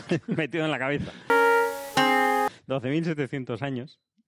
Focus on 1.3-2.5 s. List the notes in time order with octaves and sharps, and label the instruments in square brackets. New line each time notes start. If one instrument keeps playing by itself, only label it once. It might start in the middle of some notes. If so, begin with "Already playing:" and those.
Already playing: [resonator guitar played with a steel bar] C#4 [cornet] A#4
[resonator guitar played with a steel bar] C4 [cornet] G#4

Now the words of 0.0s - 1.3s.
metido en la cabeza.